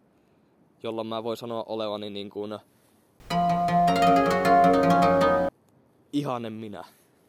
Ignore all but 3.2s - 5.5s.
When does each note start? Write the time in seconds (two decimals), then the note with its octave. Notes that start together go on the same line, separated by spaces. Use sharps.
3.30 F3 B5
3.49 F3
3.68 F3
3.87 F#2 A#5
3.96 F5
4.02 F#2 D#5
4.16 G#4
4.26 F#2 F#4
4.45 F#2 F4
4.64 F#2
4.73 D#4
4.83 F3
4.90 C#4
5.02 F#2 D#4
5.21 B3 D#4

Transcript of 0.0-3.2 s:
jolloin mä voin sanoa olevani niin kuin